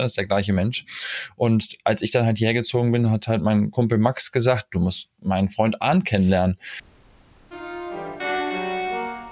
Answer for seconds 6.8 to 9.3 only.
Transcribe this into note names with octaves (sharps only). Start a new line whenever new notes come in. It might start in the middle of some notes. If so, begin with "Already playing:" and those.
D#4 F4
D3 E3 G3
D4 F#4
F#3 G3 F#4
A#3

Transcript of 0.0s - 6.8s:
das ist der gleiche Mensch. Und als ich dann halt hierher gezogen bin, hat halt mein Kumpel Max gesagt, du musst meinen Freund Arndt kennenlernen.